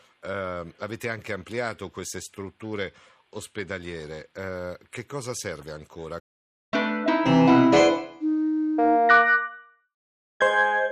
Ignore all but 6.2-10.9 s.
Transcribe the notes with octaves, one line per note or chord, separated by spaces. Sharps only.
A3 D4 B4
D#4 E4
C3 E3
B2 E4 F#5
D4 G#4 B4 C5 F#5
D#4
A#3
D6 F#6 A#6
G#3 C5 G6 G#6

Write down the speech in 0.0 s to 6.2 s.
Uh, avete anche ampliato queste strutture ospedaliere. Uh, che cosa serve ancora?